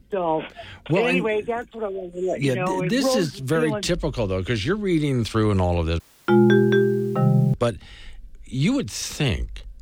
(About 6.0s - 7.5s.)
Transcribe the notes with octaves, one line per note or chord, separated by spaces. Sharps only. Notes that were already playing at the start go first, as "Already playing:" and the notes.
B2 G#3 F4
G4
G4
C3 D#3 G3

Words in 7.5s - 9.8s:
but you would think